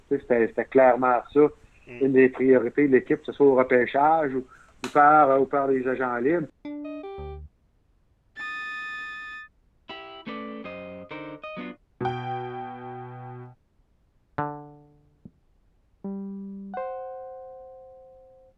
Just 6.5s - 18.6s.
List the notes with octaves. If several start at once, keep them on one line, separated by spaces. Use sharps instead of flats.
D4
D#5
G4
D2
D#6 A6
E4 G4
A3 C#4 A4 B4 D5
F#2 G4 C5 D#5
D3 D#4 A#4 C5
D#5
F#3 B3 D4 F4
B2 G5
D3
G3
C5 F#5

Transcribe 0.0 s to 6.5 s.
Tu sais, c'était clairement ça Mm. une des priorités de l'équipe, que ce soit au repêchage ou, par, ou par les agents libres.